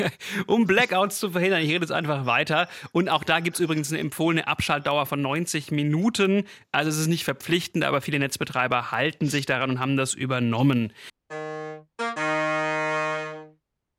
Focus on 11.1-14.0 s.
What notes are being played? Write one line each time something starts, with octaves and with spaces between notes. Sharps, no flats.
D#3
A#3
D#3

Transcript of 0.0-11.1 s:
Um Blackouts zu verhindern. Ich rede jetzt einfach weiter. Und auch da gibt es übrigens eine empfohlene Abschaltdauer von 90 Minuten. Also es ist nicht verpflichtend, aber viele Netzbetreiber halten sich daran und haben das übernommen.